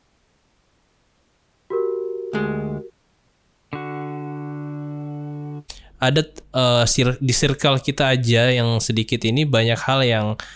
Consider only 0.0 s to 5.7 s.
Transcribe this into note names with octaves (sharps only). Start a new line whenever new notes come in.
F#4 G4 A#4
D2 G#3
D3 F#4